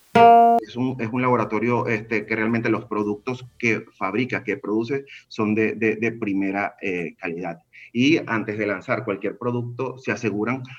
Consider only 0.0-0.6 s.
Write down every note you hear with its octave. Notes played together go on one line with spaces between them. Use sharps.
A#3